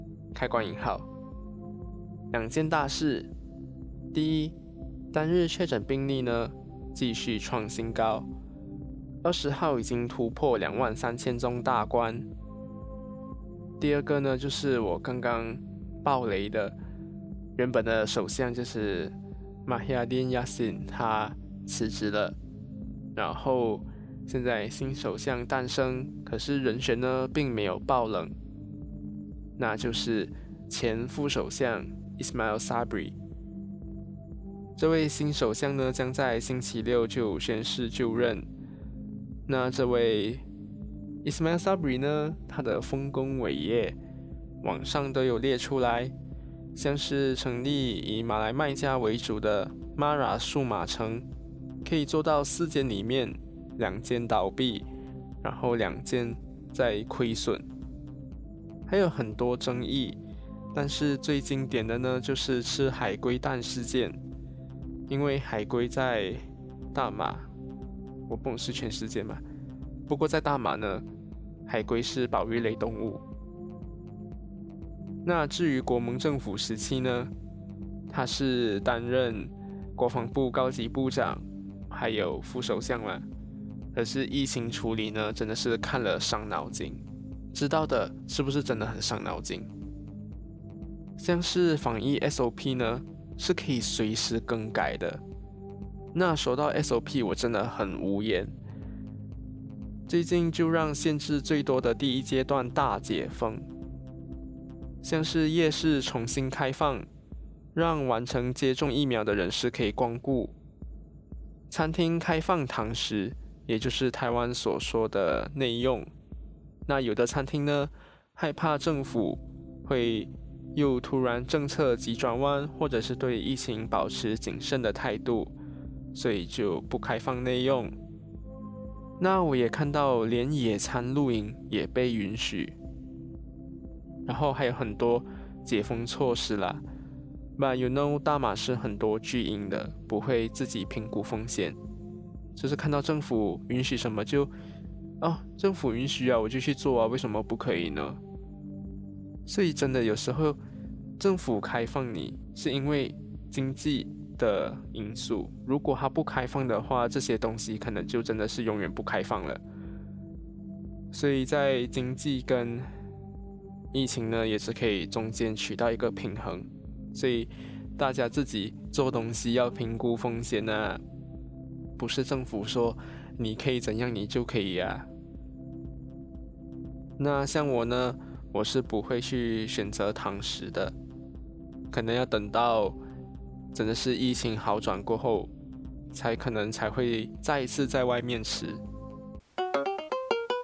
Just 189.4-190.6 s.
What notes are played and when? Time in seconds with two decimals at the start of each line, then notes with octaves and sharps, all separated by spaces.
189.58 F#4
189.74 C#3
189.86 G4
189.98 D#4
190.12 C5
190.31 A#4
190.50 B4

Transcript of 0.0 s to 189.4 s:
开关引号。两件大事，第一，单日确诊病例呢继续创新高。二十号已经突破两万三千宗大关。第二个呢，就是我刚刚爆雷的，原本的首相就是马哈丁亚辛，他辞职了，然后现在新首相诞生，可是人选呢并没有爆冷，那就是前副首相 Ismail Sabri。这位新首相呢将在星期六就宣誓就任。那这位 Ismail Sabri 呢？他的丰功伟业，网上都有列出来，像是成立以马来卖家为主的 Mara 数码城，可以做到四间里面两间倒闭，然后两间在亏损，还有很多争议。但是最经典的呢，就是吃海龟蛋事件，因为海龟在大马。我不能是全世界嘛，不过在大马呢，海龟是保育类动物。那至于国盟政府时期呢，他是担任国防部高级部长，还有副首相了。可是疫情处理呢，真的是看了伤脑筋。知道的是不是真的很伤脑筋？像是防疫 SOP 呢，是可以随时更改的。那说到 SOP，我真的很无言。最近就让限制最多的第一阶段大解封，像是夜市重新开放，让完成接种疫苗的人士可以光顾；餐厅开放堂食，也就是台湾所说的内用。那有的餐厅呢，害怕政府会又突然政策急转弯，或者是对疫情保持谨慎的态度。所以就不开放内用。那我也看到，连野餐露营也被允许。然后还有很多解封措施啦。But you know，大马是很多巨婴的，不会自己评估风险，就是看到政府允许什么就，哦，政府允许啊，我就去做啊，为什么不可以呢？所以真的有时候政府开放你是因为经济。的因素，如果它不开放的话，这些东西可能就真的是永远不开放了。所以在经济跟疫情呢，也是可以中间取到一个平衡。所以大家自己做东西要评估风险啊，不是政府说你可以怎样，你就可以啊。那像我呢，我是不会去选择堂食的，可能要等到。真的是疫情好转过后，才可能才会再一次在外面吃，